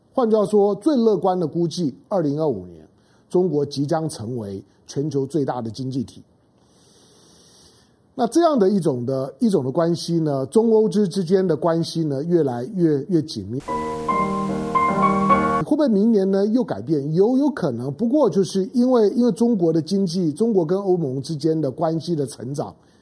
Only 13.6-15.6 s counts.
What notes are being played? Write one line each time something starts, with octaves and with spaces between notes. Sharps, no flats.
D#2 B5
D#3 G3 C6
D#2
C6
D#3 G3
C#6
D#2 C#6